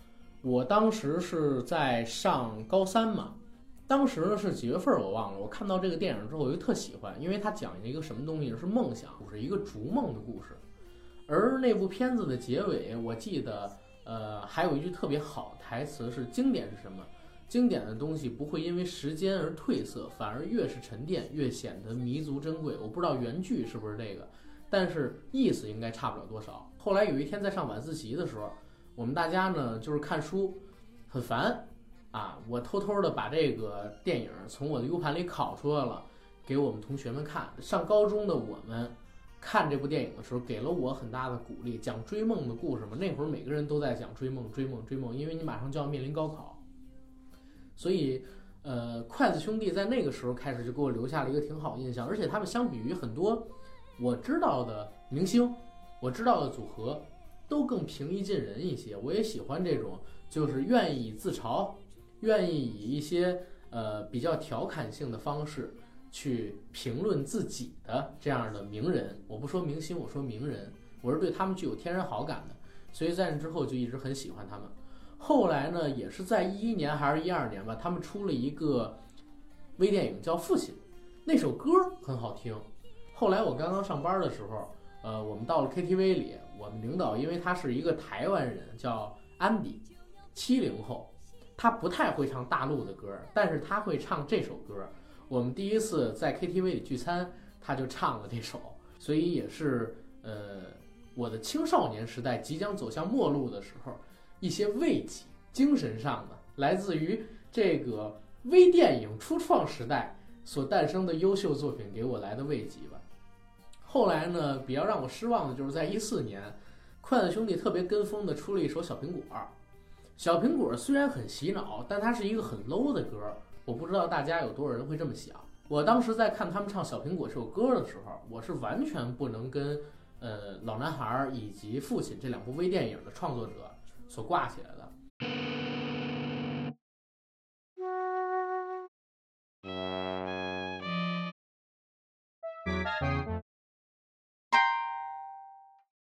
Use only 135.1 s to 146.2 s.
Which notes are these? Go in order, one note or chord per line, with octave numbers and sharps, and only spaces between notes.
D3 A#3 B3
F#4
F#2 E5
G#5
F3 D5 D#5
E5
E2 F#3 D6 G#6 B6
D#5 F5 A5 F6 G#6 A#6
E2 C#3 C#5 G5 D#6 C7
F2 A3
G5 A#5 C6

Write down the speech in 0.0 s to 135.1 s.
我当时是在上高三嘛，当时呢是几月份我忘了。我看到这个电影之后，我就特喜欢，因为它讲一个什么东西是梦想，是一个逐梦的故事。而那部片子的结尾，我记得呃还有一句特别好台词是：经典是什么？经典的东西不会因为时间而褪色，反而越是沉淀，越显得弥足珍贵。我不知道原句是不是这个，但是意思应该差不了多少。后来有一天在上晚自习的时候，我们大家呢就是看书，很烦 啊，我偷偷的把这个电影从我的 U 盘里拷出来了，给我们同学们看。上高中的我们看这部电影的时候，给了我很大的鼓励。讲追梦的故事嘛，那会儿每个人都在讲追梦、追梦、追梦，因为你马上就要面临高考。所以，呃，筷子兄弟在那个时候开始就给我留下了一个挺好印象，而且他们相比于很多我知道的明星，我知道的组合，都更平易近人一些。我也喜欢这种，就是愿意自嘲，愿意以一些呃比较调侃性的方式去评论自己的这样的名人。我不说明星，我说名人，我是对他们具有天然好感的，所以在那之后就一直很喜欢他们。后来呢，也是在一一年还是一二年吧，他们出了一个微电影叫《父亲》，那首歌很好听。后来我刚刚上班的时候，呃，我们到了 KTV 里，我们领导因为他是一个台湾人，叫安迪，七零后，他不太会唱大陆的歌，但是他会唱这首歌。我们第一次在 KTV 里聚餐，他就唱了这首，所以也是呃我的青少年时代即将走向末路的时候。一些慰藉，精神上的，来自于这个微电影初创时代所诞生的优秀作品给我来的慰藉吧。后来呢，比较让我失望的就是在一四年，筷子兄弟特别跟风的出了一首《小苹果》。小苹果虽然很洗脑，但它是一个很 low 的歌。我不知道大家有多少人会这么想。我当时在看他们唱《小苹果》这首歌的时候，我是完全不能跟呃老男孩以及父亲这两部微电影的创作者。所挂起来的，